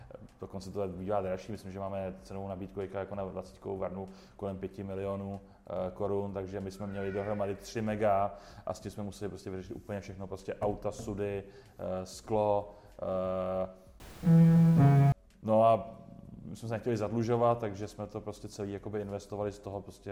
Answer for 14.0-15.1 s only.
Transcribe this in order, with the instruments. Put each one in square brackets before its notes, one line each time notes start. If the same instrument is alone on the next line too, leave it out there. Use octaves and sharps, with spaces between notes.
[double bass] E3
C#3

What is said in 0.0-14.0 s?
Dokonce to bývá dražší, myslím, že máme cenovou nabídku jako na 20 varnu kolem 5 milionů korun, takže my jsme měli dohromady 3 mega a s tím jsme museli prostě vyřešit úplně všechno, prostě auta, sudy, eh, sklo, Eh,